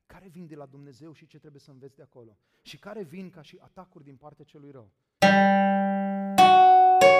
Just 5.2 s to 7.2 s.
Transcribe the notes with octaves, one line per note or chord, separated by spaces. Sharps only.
G3
F#4
C#5